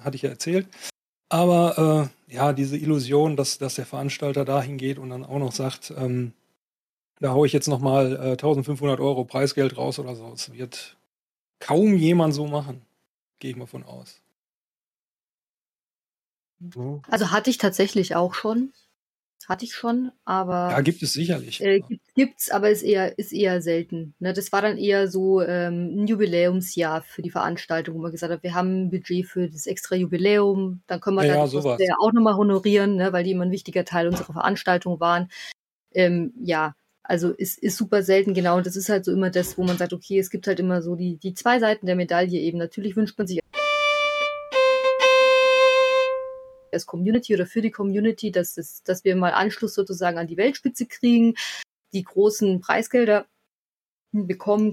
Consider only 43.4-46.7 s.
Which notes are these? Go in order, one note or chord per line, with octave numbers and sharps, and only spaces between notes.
D5
C5
C5